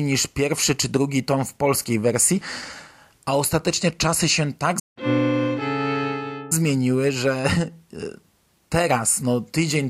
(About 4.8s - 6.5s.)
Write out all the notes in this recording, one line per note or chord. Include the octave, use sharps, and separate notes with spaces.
B2 D4 C5
C#3 G#4 A4